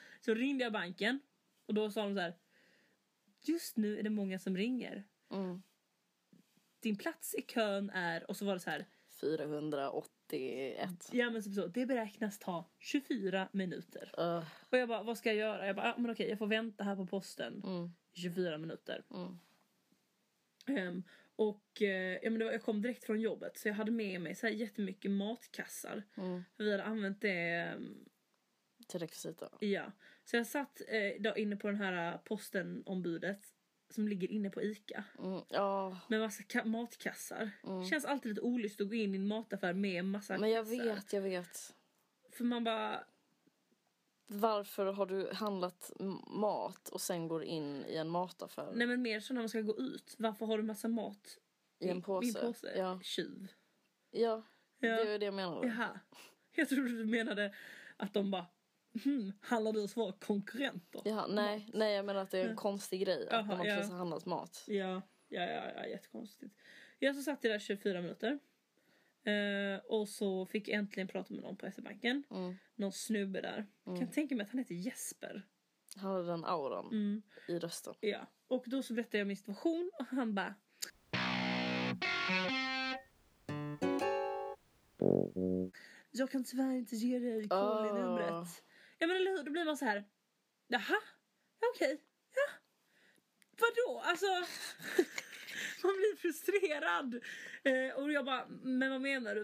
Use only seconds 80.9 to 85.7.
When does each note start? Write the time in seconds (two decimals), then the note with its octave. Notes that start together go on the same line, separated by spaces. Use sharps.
81.14 B1
82.02 F#4 F5
82.28 F#3
82.49 C4
83.49 D3
83.82 C#4 E4 F#4 B4
84.01 G4 A4 C#5 G5 G#5
85.00 F#1
85.36 F#2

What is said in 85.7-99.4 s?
Jag kan tyvärr inte ge dig callinumret. Ah. Ja men eller hur, då blir man så här. Jaha, ja, okej, ja. Vadå? Alltså man blir frustrerad. Eh, och jag bara, men vad menar du?